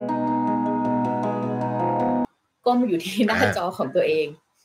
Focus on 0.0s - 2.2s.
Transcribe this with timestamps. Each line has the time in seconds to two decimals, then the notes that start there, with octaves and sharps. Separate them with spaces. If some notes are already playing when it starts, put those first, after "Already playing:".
Already playing: B2 G#3
0.09 D#4
0.27 D#4
0.47 G#3
0.66 G#3
0.85 B2
1.05 B2
1.23 G#3
1.43 B2
1.61 D#4
1.79 F3
2.00 B3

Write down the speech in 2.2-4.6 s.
ก้มอยู่ที่หน้าอ่าจอของตัวเอง